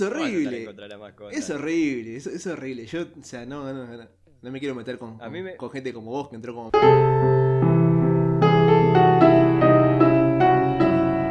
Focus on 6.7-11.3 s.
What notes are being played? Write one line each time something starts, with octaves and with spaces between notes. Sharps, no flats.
G#4
C3 A4
C3
E3
C3
E3 G#4
A4
C3
F#4 F#5
C3 E4 E5
C3 D#4 D#5
C#3 E4 E5
C#3 F#4 F#5
F#2 E4 E5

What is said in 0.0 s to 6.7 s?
¿Cómo vas a estar horrible. la mascota? Es horrible, es, es horrible. Yo, o sea, no, no, no, no me quiero meter con, me- gente como vos que entró como